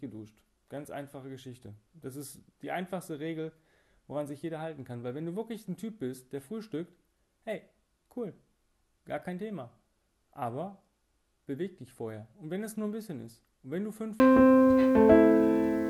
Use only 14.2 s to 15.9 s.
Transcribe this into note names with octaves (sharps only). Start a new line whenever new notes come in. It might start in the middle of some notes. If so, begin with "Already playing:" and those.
Already playing: C4
C4
A3
E4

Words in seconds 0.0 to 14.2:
geduscht. Ganz einfache Geschichte. Das ist die einfachste Regel, woran sich jeder halten kann. Weil wenn du wirklich ein Typ bist, der frühstückt, hey, cool, gar kein Thema. Aber beweg dich vorher. Und wenn es nur ein bisschen ist. Und wenn du fünf